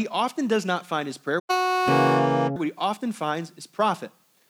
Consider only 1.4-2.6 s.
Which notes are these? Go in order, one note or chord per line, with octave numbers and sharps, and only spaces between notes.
F#4
C#3 E3 A#3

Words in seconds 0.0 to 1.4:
he often does not find is prayer.